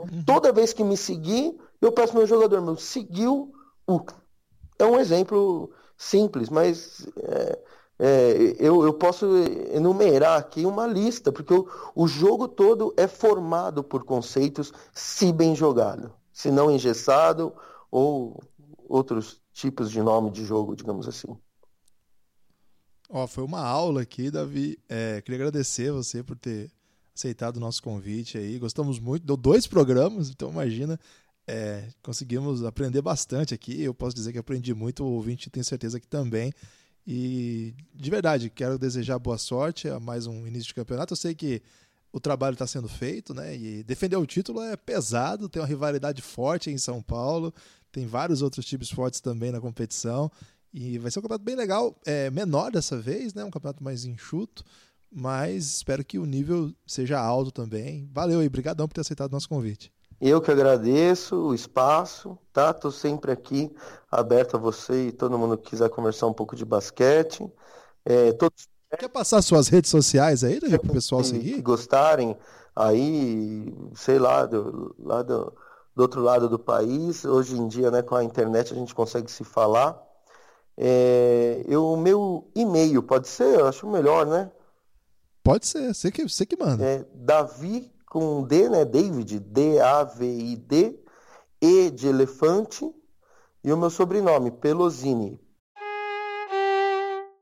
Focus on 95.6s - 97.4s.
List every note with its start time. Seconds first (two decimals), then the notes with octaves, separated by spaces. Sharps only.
95.79 G#4
96.49 G4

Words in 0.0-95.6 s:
Uhum. Toda vez que me seguir, eu peço meu jogador, meu, seguiu o. É um exemplo simples, mas é, é, eu, eu posso enumerar aqui uma lista, porque o, o jogo todo é formado por conceitos, se bem jogado, se não engessado ou outros tipos de nome de jogo, digamos assim. Ó, foi uma aula aqui, Davi. É, queria agradecer você por ter aceitado o nosso convite aí. Gostamos muito, deu dois programas, então imagina. É, conseguimos aprender bastante aqui. Eu posso dizer que aprendi muito, o ouvinte tem certeza que também. E de verdade, quero desejar boa sorte a mais um início de campeonato. Eu sei que o trabalho está sendo feito, né? E defender o título é pesado, tem uma rivalidade forte em São Paulo, tem vários outros times fortes também na competição. E vai ser um campeonato bem legal, é menor dessa vez, né? Um campeonato mais enxuto, mas espero que o nível seja alto também. Valeu aí, brigadão por ter aceitado o nosso convite. Eu que agradeço o espaço, tá? Tô sempre aqui aberto a você e todo mundo que quiser conversar um pouco de basquete. É, todos... Quer passar suas redes sociais aí, para o pessoal seguir? Se gostarem, aí, sei lá, do, lá do, do outro lado do país, hoje em dia, né, com a internet a gente consegue se falar. É, o meu e-mail, pode ser? Eu acho melhor, né? Pode ser, você que, você que manda. É Davi com D, né? David, D-A-V-I-D, E de elefante, e o meu sobrenome, Pelosini.